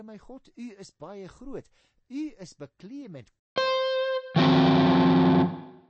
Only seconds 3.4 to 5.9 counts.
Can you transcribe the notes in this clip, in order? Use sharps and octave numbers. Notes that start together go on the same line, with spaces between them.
C5
D#3 F3 F#3 C4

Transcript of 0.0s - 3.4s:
my God u is baie groot u is bekleed met